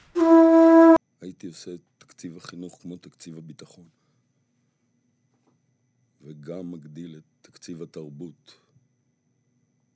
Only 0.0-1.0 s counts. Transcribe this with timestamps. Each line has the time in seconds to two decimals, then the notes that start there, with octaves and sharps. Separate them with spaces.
0.15 F4
0.20 E4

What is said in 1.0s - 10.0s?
הייתי עושה את תקציב החינוך כמו תקציב הביטחון. וגם מגדיל את תקציב התרבות.